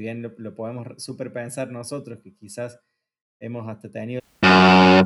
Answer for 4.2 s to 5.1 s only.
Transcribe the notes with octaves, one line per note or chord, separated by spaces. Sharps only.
F#2